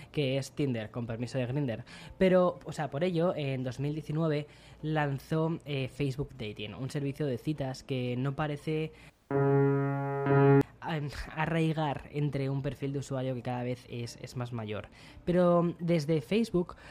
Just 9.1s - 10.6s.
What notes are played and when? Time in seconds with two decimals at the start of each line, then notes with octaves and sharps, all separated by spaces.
9.31 C#3
10.26 C#3